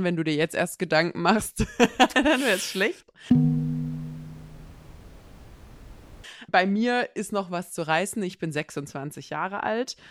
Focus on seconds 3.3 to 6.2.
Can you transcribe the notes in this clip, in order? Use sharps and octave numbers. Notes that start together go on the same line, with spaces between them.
D#3 B3